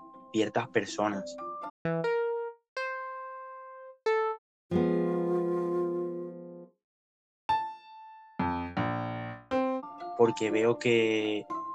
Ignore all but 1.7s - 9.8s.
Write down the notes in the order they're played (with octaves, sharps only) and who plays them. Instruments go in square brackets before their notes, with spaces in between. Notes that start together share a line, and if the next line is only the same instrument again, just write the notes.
[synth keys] E3
A#4
C5
A4
[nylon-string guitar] F3 G#3 B3 [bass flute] F4
[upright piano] A5
F2
A#1
C4